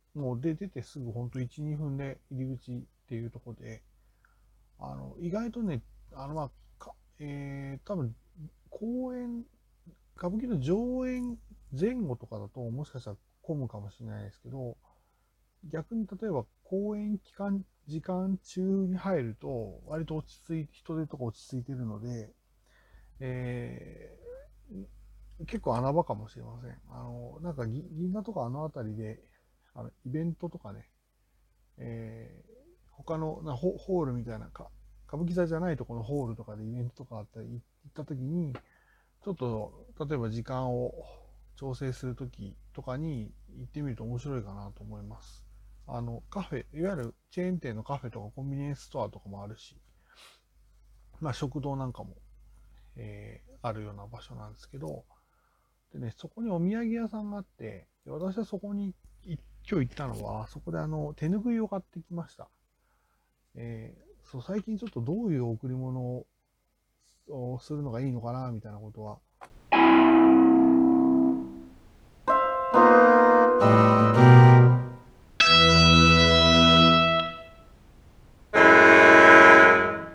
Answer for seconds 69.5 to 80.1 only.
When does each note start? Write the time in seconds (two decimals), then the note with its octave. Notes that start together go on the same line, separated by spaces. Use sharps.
69.73 G2 C3 A#3 D#4 E4 G#5
72.28 C5 E5 F5
72.74 A#3 B3 D#4 F4 C5
73.61 A2 G3 D#5 E6
74.15 B2 G4 A#4
75.41 E2 B4 E5
78.54 F#2 A2 E3 G#3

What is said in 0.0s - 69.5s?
もう出ててすぐほんと1、2分で入り口っていうとこで、あの、意外とね、あの、まあ、かえー、多分、公園歌舞伎の上演前後とかだともしかしたら混むかもしれないですけど、逆に例えば公演期間、時間中に入ると割と落ち着いて、人手とか落ち着いてるので、えー、結構穴場かもしれません。あの、なんか銀座とかあの辺りで、あの、イベントとかね、えー、他のなホールみたいなか、歌舞伎座じゃないとこのホールとかでイベントとかあったり行った時に、ちょっと、例えば時間を調整するときとかに行ってみると面白いかなと思います。あの、カフェ、いわゆるチェーン店のカフェとかコンビニエンスストアとかもあるし、まあ食堂なんかも、えー、あるような場所なんですけど、でね、そこにお土産屋さんがあって、私はそこに今日行ったのは、そこであの、手ぬぐいを買ってきました。えー、そう、最近ちょっとどういう贈り物ををするのがいいのかな、みたいなことは、